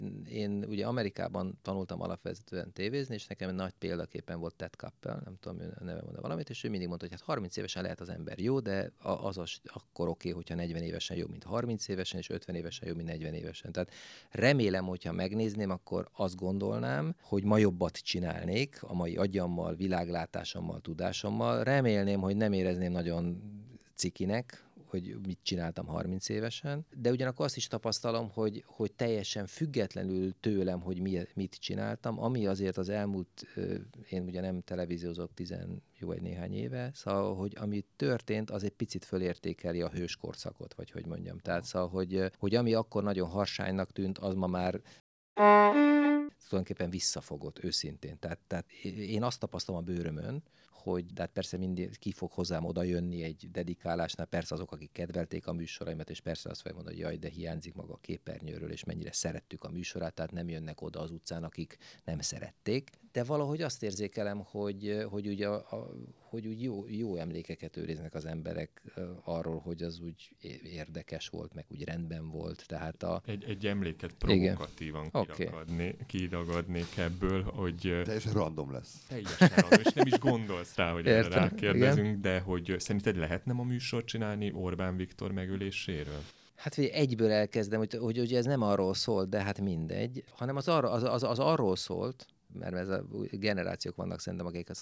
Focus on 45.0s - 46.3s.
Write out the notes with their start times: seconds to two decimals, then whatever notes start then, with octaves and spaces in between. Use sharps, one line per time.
45.39 G#3
45.75 D4